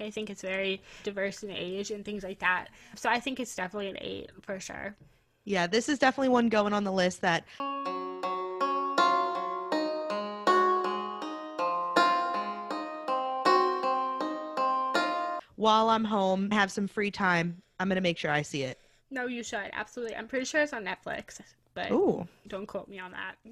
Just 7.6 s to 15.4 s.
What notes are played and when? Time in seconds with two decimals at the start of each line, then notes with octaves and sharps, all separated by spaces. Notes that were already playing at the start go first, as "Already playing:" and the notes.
Already playing: C#4
7.86 F#3
8.23 F#3
8.61 C#4
8.98 F#3 F4
9.35 F#3
9.72 D#4
10.10 G#3
10.47 G#3 F#4
10.84 G#3
11.22 D#4
11.59 F3
11.96 C4 F4
12.34 G#3
12.71 D#4
13.08 C4
13.45 C4 F#4
13.83 C4
14.21 D#4
14.57 C4
14.94 D#4 F4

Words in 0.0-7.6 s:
I think it's very diverse in age and things like that. So I think it's definitely an eight for sure. Yeah, this is definitely one going on the list that